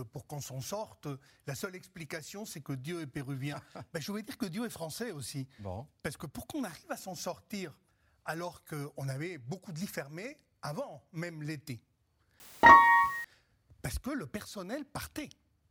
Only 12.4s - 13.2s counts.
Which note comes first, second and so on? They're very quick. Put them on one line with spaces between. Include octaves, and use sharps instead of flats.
A#5 A#6 C#6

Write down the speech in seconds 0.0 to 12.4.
pour qu'on s'en sorte, la seule explication, c'est que Dieu est péruvien. ben, je voulais dire que Dieu est français aussi. Bon. Parce que pour qu'on arrive à s'en sortir, alors qu'on avait beaucoup de lits fermés, avant même l'été,